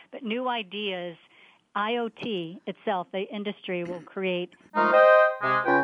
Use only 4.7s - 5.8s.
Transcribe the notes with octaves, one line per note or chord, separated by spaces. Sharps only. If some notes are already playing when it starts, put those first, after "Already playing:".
F3 G#3 A3 D#4 A#4 F5
C5 D#5 G5
C3 G#3
C#3 F4 B4 G5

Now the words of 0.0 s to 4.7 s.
but new ideas IoT itself, the industry will create